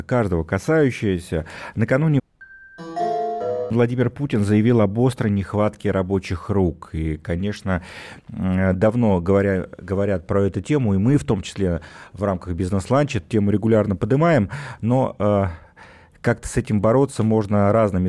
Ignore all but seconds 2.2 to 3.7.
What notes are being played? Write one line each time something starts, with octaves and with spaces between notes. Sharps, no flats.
G6
E3
A3 F4 G#4 F5
G#2 B4 D#5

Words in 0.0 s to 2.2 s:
каждого касающаяся. Накануне